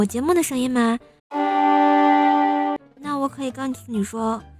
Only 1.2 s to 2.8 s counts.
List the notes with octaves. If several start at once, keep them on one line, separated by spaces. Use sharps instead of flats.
D4 G4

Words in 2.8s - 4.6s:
那我可以告诉你说，